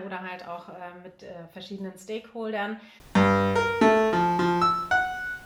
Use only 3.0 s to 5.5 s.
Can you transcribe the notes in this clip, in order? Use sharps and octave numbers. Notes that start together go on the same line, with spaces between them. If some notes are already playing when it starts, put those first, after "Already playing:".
G2
A#4
A3
F3
F3
E6
F#5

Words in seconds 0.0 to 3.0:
oder halt auch äh, mit äh, verschiedenen Stakeholdern.